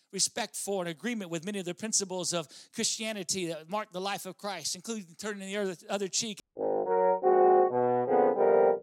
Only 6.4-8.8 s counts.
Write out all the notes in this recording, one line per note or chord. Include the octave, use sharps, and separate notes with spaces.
G#1
F#3 A#4
A#1 G#3 C4 F#4
B2
A#2 D3 F3 B3 C4 G#4
A#1 F2 C3 G3 B3 A#4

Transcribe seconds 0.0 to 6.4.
respect for and agreement with many of the principles of Christianity that marked the life of Christ, including turning the other, other cheek.